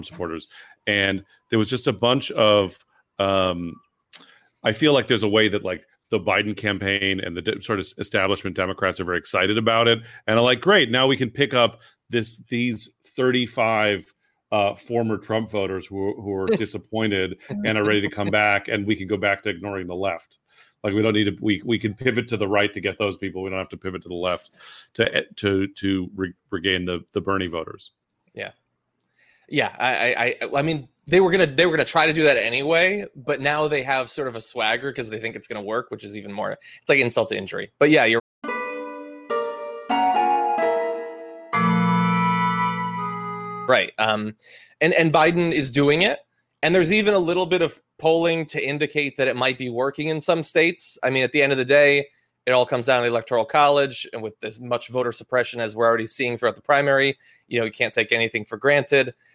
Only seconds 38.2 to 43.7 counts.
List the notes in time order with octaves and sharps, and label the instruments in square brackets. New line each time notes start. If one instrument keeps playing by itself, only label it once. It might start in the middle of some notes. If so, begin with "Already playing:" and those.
[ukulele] D4 B4
A#4 D5
C#4 F#5 A#5
F4 A#4 G#5
E4 A#4
[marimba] A#2 F3 A3 [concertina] A4 B4 D6 [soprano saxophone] B5
[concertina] G#4